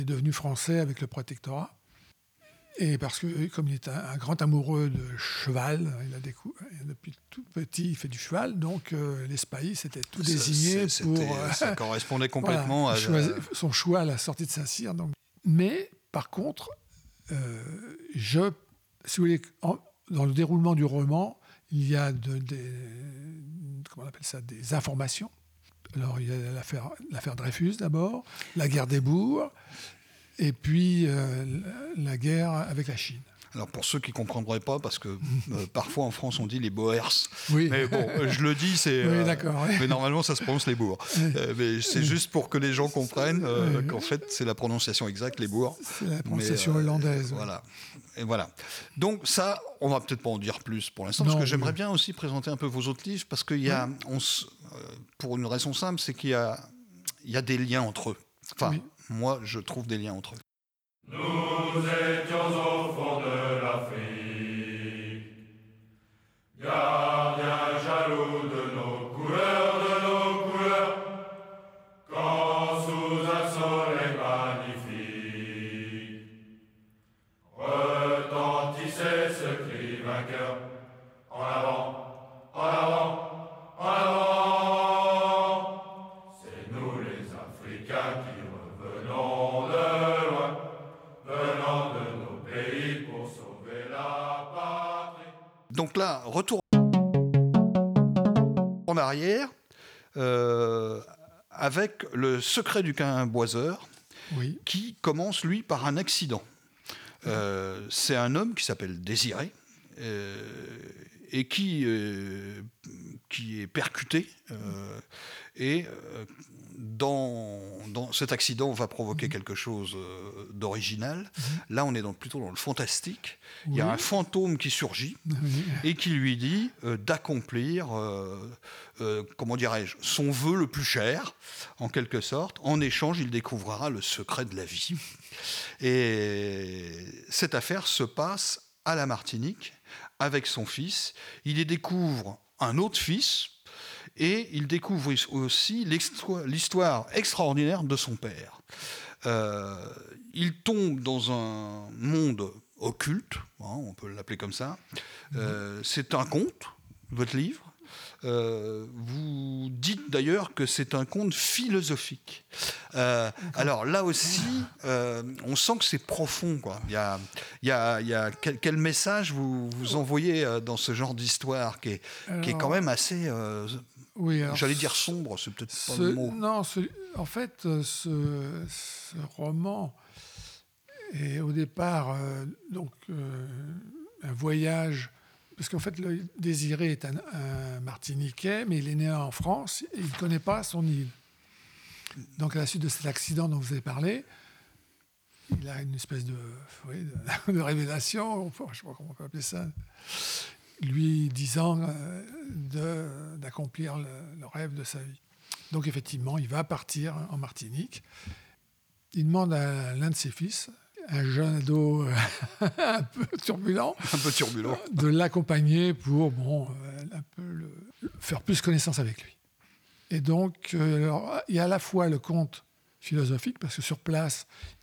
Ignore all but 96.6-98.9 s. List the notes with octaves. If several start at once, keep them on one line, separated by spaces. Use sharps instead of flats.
C#3 G#3
F#3
C#3
C#3
F#3 A3
F#3
C#3 G#3
F#3
G#3
C#3 A3
F#3